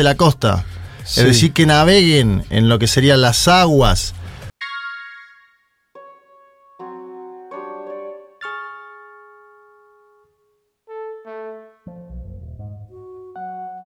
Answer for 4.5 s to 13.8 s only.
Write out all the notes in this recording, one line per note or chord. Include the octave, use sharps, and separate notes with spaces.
C#6 F6 G#6 A#6 C7 C#7
C#5
F#3 C4 F#4 G#5
G3 D4 C5 C#5
C#5 D5
G#4 C#6 F6 A6
A4
A3
F3
B1
F#1
D#1
G#2
F#4
F#3 F#5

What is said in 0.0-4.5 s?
la costa. Es decir, que naveguen en lo que serían las aguas